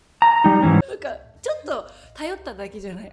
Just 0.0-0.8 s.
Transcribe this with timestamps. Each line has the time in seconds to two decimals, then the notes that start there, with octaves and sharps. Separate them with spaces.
0.22 A#5
0.44 G3 D#4
0.62 G#2 E3 C#4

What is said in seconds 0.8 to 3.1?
なんかちょっと頼っただけじゃない。